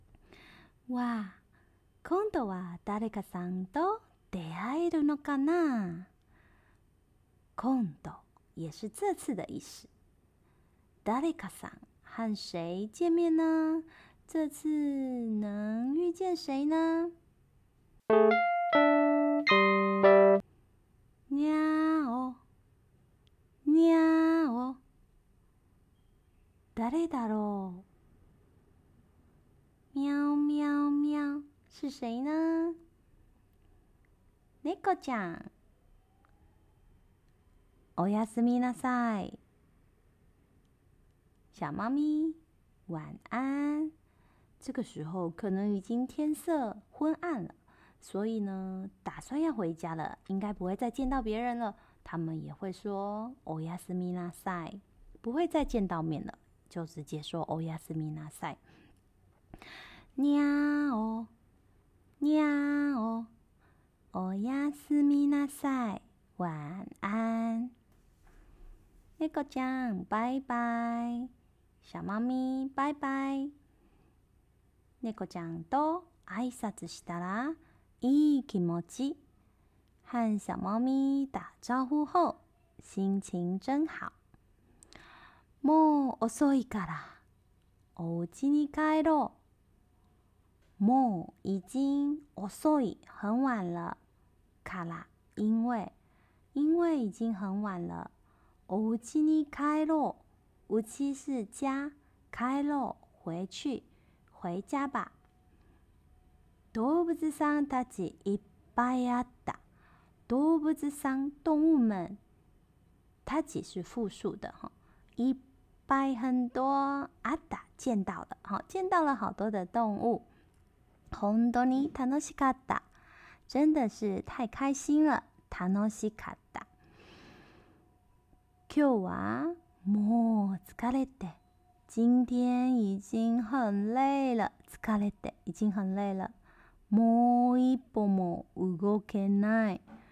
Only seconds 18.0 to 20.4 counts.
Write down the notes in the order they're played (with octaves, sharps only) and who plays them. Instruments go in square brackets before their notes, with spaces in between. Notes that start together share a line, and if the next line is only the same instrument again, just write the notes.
[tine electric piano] A3 G#4
F5
D4 E5
G3 C6 D#6 A#6 C7
G3 D5 E5